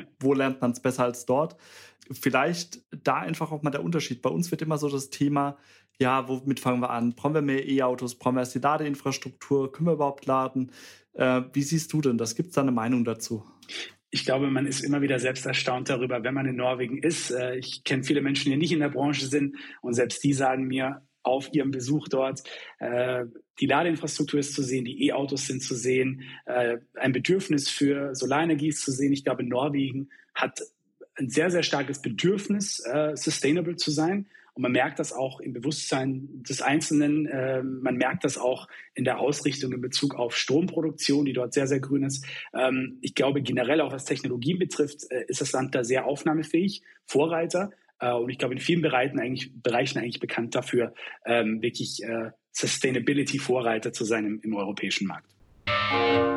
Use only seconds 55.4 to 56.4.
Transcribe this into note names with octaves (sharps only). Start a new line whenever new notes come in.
G#2 D5 E6
C#3 F4 A#4 G#5
C#3 D5